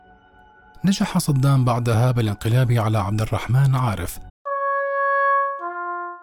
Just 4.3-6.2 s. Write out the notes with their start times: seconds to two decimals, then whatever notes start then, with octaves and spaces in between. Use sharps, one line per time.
4.47 C#5
5.62 F4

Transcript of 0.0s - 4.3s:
نجح صدام بعدها بالانقلاب على عبد الرحمن عارف